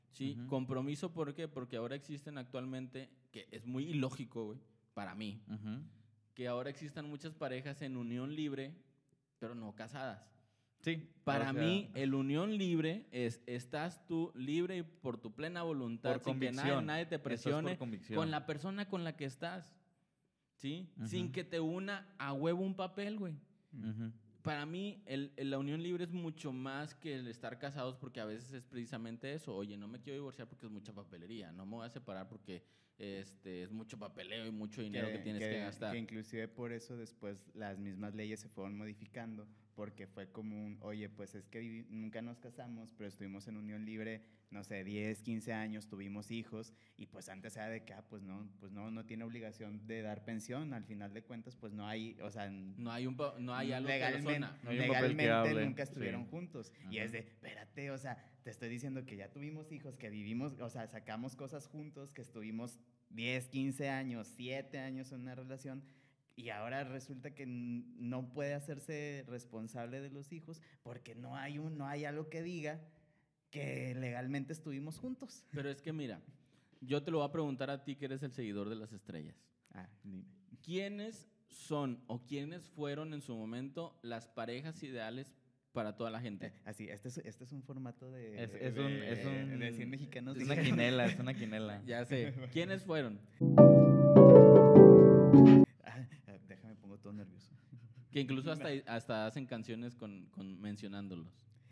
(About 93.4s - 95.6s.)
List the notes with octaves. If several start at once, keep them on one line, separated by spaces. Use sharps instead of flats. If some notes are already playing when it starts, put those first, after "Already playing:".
Already playing: C#3 E3 G3 B3
C#3 E3 G3 B3 D5
C#3 E3 G3 B3 C#5
B4
A4
A4
C#3 E3 G3 B3 G4
C#3 F#3 A3 C#4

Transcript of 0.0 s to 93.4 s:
¿Sí? Compromiso, ¿por qué? Porque ahora existen actualmente, que es muy ilógico, güey, para mí, Ujú. que ahora existan muchas parejas en unión libre, pero no casadas. Sí. Para o sea, mí, el unión libre es estás tú libre y por tu plena voluntad, Por sin que nadie, nadie te presione con la persona con la que estás. ¿Sí? Sin que te una a huevo un papel, güey. ujú. Para mí, el, el- la unión libre es mucho más que el estar casados, porque a veces es precisamente eso. Oye, no me quiero divorciar porque es mucha papelería. No me voy a separar porque este, es mucho papeleo y mucho dinero que, tienes que, gastar. que inclusive por eso después las mismas leyes se fueron modificando, porque fue como un, oye, pues es que nunca nos casamos, pero estuvimos en unión libre, no sé, 10, 15 años, tuvimos hijos, y pues antes era de que, ah, pues no, pues no, no tiene obligación de dar pensión, al final de cuentas, pues no hay, o sea, no hay, un, no hay algo legalmente, que. No hay un que legalmente nunca estuvieron sí. juntos. Y Ajá. es de, espérate, o sea, te estoy diciendo que ya tuvimos hijos, que vivimos, o sea, sacamos cosas juntos, que estuvimos 10, 15 años, 7 años en una relación. Y ahora resulta que no puede hacerse responsable de los hijos porque no hay, un, no hay algo que diga que legalmente estuvimos juntos. Pero es que mira, yo te lo voy a preguntar a ti que eres el seguidor de las estrellas. Ah, dime. ¿Quiénes son o quiénes fueron en su momento las parejas ideales para toda la gente? Así, este es, este es un formato de, Es, de- es un, es de- un- de 100 mexicanos. Es una quinela, es una quinela. Ya sé. ¿Quiénes fueron?